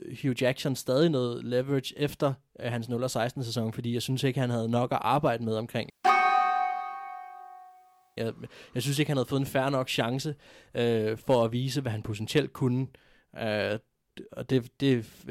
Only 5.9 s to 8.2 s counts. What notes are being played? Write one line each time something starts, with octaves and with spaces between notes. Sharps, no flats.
F#4 G5 C#6 D#6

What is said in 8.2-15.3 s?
Jeg, jeg synes ikke, han havde fået en fair nok chance øh, for at vise, hvad han potentielt kunne. Øh, og det, det,